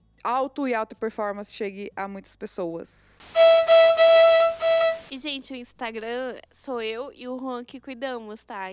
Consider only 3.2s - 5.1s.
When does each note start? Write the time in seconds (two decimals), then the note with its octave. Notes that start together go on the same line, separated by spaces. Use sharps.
3.36 E5
3.68 E5
3.98 E5
4.61 E5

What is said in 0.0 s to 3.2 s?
alto e alta performance chegue a muitas pessoas.